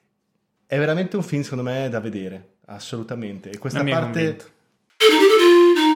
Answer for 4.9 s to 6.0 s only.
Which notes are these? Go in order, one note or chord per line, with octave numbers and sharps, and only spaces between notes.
A4
D#4
G4
A4
F4
D#4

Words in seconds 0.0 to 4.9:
è veramente un film, secondo me, da vedere, assolutamente. E questa parte...